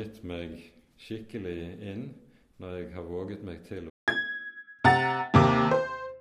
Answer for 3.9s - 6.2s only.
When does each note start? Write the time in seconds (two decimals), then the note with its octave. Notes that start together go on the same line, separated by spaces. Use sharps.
4.08 G#6
4.84 C3 F#5 A#5 A6
5.34 D#2 C3 A#3 D6
5.71 C5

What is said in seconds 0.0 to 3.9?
gitt meg skikkelig inn når jeg har våget meg til